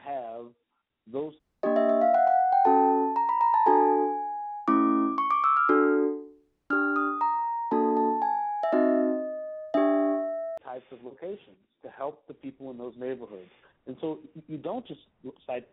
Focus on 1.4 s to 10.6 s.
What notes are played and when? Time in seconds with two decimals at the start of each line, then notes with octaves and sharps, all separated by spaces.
1.63 A#3 D4 G4 D#5
1.76 E5
1.89 E5
2.01 F5
2.14 F#5
2.27 F#5
2.53 G5
2.65 C#4 F#4 A4 A5
3.16 A#5
3.29 B5
3.41 A#5
3.54 A5
3.66 D4 F#4 A4 G#5
4.68 A3 C#4 E4 D6
5.18 C#6
5.31 D6
5.44 E6
5.57 F6
5.69 D4 F#4 A4
6.70 D4 G4 F6
6.96 D#6
7.21 A#5
7.71 A#3 D4 F#4 A4 A5
7.97 A5
8.22 G#5
8.63 E5
8.72 C4 D#4 F#4 D#5
9.74 D4 G4 E5